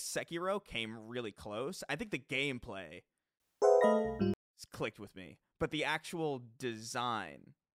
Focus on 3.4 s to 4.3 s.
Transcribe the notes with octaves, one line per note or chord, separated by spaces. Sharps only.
G#4 B4 C5 E5 F#5
A3 A4 D#5 F5 B5 A#6
C2
G#2 G3 F4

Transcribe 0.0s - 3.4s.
Sekiro came really close. I think the gameplay